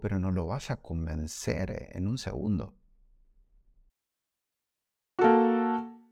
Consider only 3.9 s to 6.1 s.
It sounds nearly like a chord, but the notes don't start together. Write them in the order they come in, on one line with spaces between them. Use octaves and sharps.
F#4 A4 A#3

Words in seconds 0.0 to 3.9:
pero no lo vas a convencer en un segundo.